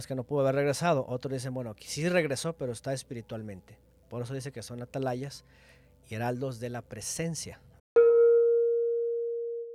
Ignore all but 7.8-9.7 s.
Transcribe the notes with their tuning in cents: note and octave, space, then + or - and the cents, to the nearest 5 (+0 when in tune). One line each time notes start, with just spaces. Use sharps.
A#4 +5